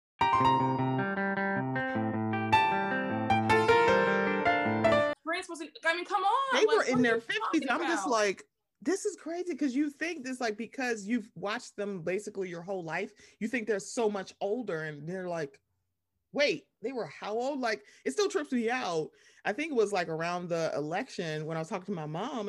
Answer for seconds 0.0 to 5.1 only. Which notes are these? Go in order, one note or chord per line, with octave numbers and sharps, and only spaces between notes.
G4 A#5
C6
C3 A#5
C3
C3
G3
G3
G3
C3
C4
A2
A2
G4
G4 A5
G3
C4
A2
A2 G5
F4 A4
F4 A#4
G3 C5
G3
D4
D4 F5
A2
D4 E5
D5